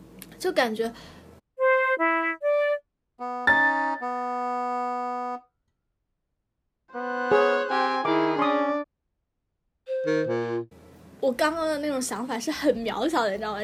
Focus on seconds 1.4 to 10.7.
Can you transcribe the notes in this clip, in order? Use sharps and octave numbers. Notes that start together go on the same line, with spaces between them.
C5
E4
D5
B3
C#4 D#4 A6
B3
B3 C5 F#6
G#4 C#5
C4 G4 G#5
D#3 E4 G#4 D6
C#4 D4 D5 C6 D#6
C5
D#3
A#2
F4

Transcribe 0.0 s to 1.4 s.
就感觉。